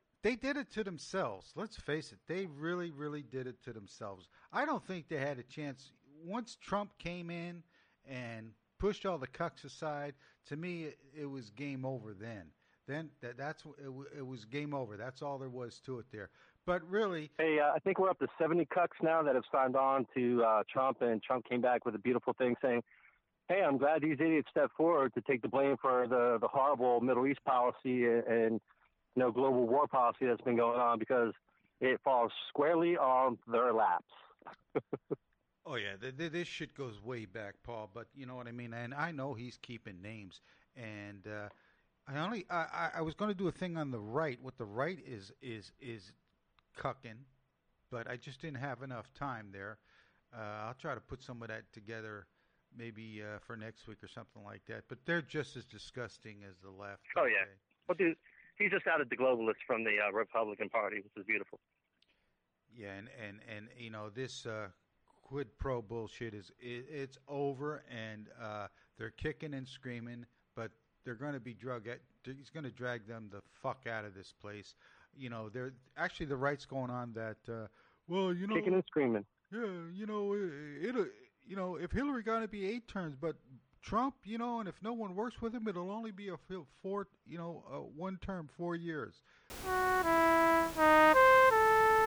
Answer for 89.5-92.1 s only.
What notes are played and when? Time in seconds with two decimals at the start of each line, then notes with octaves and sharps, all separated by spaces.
89.66 F#4
90.03 E4
90.77 D#4
91.15 C5
91.51 A4